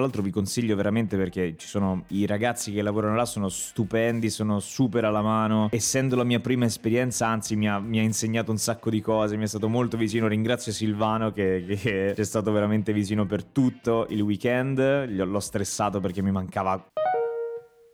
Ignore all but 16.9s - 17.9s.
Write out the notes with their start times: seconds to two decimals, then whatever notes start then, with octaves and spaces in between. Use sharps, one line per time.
16.97 D#5
17.06 F#5
17.14 A#4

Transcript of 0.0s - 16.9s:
l'altro vi consiglio veramente perché ci sono i ragazzi che lavorano là, sono stupendi, sono super alla mano. Essendo la mia prima esperienza, anzi mi ha, mi ha insegnato un sacco di cose, mi è stato molto vicino, ringrazio Silvano che, che c'è stato veramente vicino per tutto il weekend. L'ho stressato perché mi mancava